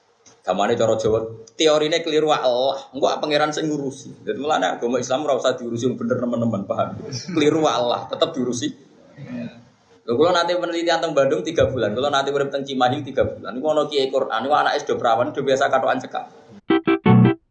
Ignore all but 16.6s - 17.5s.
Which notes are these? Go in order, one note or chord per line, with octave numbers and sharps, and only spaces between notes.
E4 G4
E4 G4
B2 F#3 A3 F#4 A4
E4 G4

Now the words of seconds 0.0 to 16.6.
Kamane cara Jawa teorine keliru Allah, engko pangeran sing ngurusi. Dadi mulane agama Islam ora usah diurusi yang bener teman-teman, paham? Keliru Allah, tetap diurusi. Lho nanti penelitian teng Bandung 3 bulan, kula nanti urip teng Cimahi 3 bulan. Niku ana kiai Quran, niku anak SD perawan udah biasa katokan cekak.